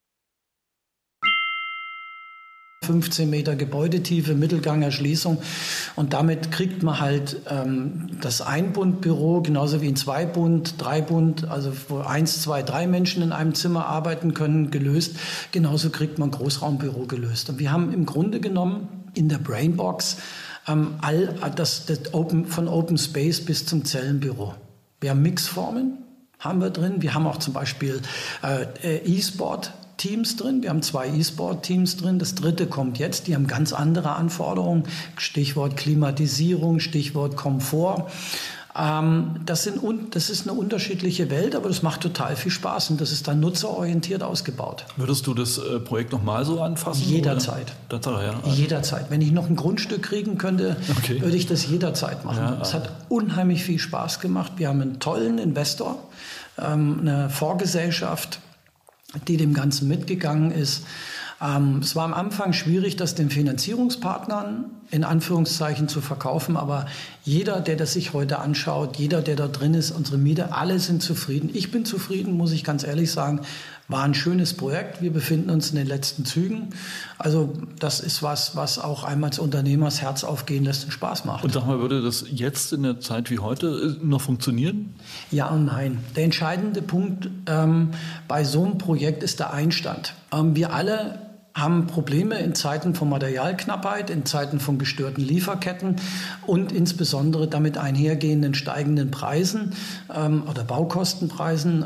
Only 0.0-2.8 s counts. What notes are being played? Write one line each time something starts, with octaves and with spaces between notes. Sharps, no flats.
E6 C7 F7 G7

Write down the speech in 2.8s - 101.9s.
15 Meter Gebäudetiefe, Mittelgangerschließung und damit kriegt man halt ähm, das Einbundbüro genauso wie ein Zweibund, Dreibund, also wo eins, zwei, drei Menschen in einem Zimmer arbeiten können, gelöst. Genauso kriegt man Großraumbüro gelöst. Und wir haben im Grunde genommen in der Brainbox ähm, all das, das Open, von Open Space bis zum Zellenbüro. Wir haben Mixformen, haben wir drin. Wir haben auch zum Beispiel äh, E-Sport. Teams drin. Wir haben zwei E-Sport-Teams drin. Das dritte kommt jetzt. Die haben ganz andere Anforderungen. Stichwort Klimatisierung, Stichwort Komfort. Ähm, das, sind, das ist eine unterschiedliche Welt, aber das macht total viel Spaß und das ist dann nutzerorientiert ausgebaut. Würdest du das äh, Projekt nochmal so anfassen? Jederzeit. Oder? Ja. Jederzeit. Wenn ich noch ein Grundstück kriegen könnte, okay. würde ich das jederzeit machen. Ja, es hat unheimlich viel Spaß gemacht. Wir haben einen tollen Investor, ähm, eine Vorgesellschaft, die dem Ganzen mitgegangen ist. Ähm, es war am Anfang schwierig, das den Finanzierungspartnern in Anführungszeichen zu verkaufen, aber jeder, der das sich heute anschaut, jeder, der da drin ist, unsere Mieter, alle sind zufrieden. Ich bin zufrieden, muss ich ganz ehrlich sagen. War ein schönes Projekt. Wir befinden uns in den letzten Zügen. Also das ist was, was auch einmal als Unternehmer das Herz aufgehen lässt und Spaß macht. Und sag mal, würde das jetzt in der Zeit wie heute äh, noch funktionieren? Ja und nein. Der entscheidende Punkt ähm, bei so einem Projekt ist der Einstand. Ähm, wir alle haben Probleme in Zeiten von Materialknappheit, in Zeiten von gestörten Lieferketten und insbesondere damit einhergehenden steigenden Preisen ähm, oder Baukostenpreisen